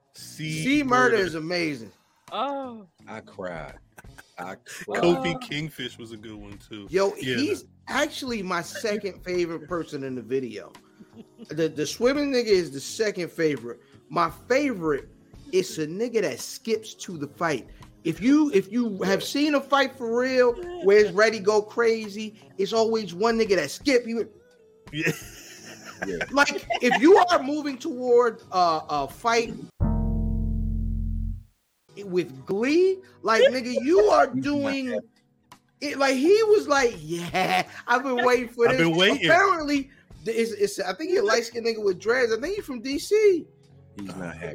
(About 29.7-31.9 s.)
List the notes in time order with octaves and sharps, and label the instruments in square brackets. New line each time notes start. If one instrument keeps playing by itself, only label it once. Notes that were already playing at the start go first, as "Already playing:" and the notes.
[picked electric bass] F1 A#2 D#3 A3